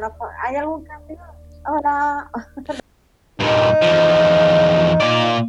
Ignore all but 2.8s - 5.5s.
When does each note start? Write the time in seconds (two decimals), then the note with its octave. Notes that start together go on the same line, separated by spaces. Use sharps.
3.40 G2 A#2 D#4
3.81 E2 F3
5.00 A#2 D5